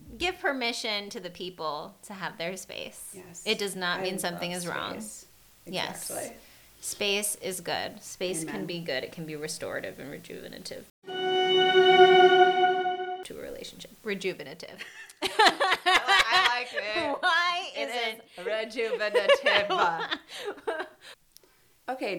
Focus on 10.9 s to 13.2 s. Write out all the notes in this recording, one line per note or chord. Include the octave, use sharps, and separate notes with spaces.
F#4 F#5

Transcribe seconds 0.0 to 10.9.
Give permission to the people to have their space. yes It does not mean I something love is wrong. space. Yes. Exactly. Space is good. Space Amen. can be good. It can be restorative and rejuvenative